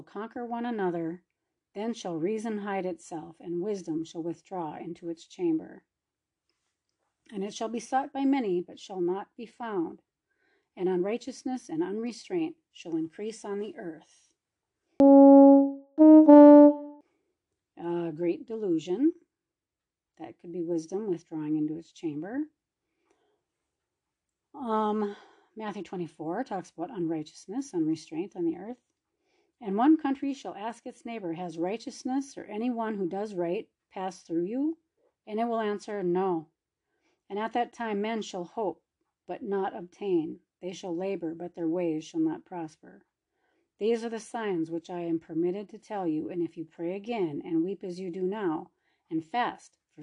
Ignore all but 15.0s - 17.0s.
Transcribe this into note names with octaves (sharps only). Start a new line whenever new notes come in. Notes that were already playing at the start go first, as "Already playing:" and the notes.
Already playing: C#4
D#4
D4